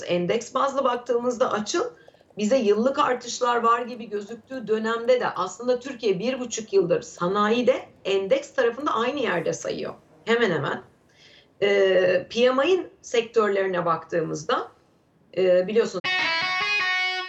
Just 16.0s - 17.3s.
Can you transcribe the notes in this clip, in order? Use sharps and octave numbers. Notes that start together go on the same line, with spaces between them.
F#4
D#4
E4
F#4
G#4
F#4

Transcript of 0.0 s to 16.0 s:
Endeks bazlı baktığımızda açıl bize yıllık artışlar var gibi gözüktüğü dönemde de aslında Türkiye bir buçuk yıldır sanayide endeks tarafında aynı yerde sayıyor. Hemen hemen. E, PMI'nin sektörlerine baktığımızda e, biliyorsun